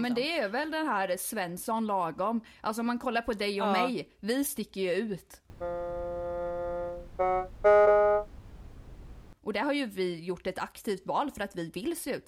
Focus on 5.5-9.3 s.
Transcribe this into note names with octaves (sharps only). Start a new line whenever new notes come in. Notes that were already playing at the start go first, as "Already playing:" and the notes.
F3
F#3
G#3
G#3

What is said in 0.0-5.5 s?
men liksom. det är väl den här Svensson lagom. Alltså om man kollar på dig och Ja. mig, vi sticker ju ut.